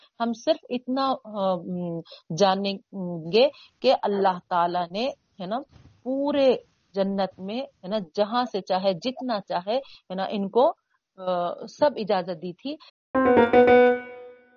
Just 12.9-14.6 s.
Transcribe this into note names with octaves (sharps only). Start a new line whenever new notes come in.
C4
B3
A#3
B3
B3